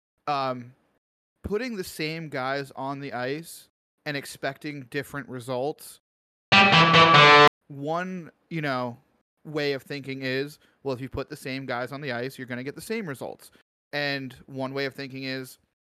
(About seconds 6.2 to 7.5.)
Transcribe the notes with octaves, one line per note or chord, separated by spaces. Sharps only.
G3
E3
E3
D3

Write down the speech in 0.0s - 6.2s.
um, putting the same guys on the ice and expecting different results.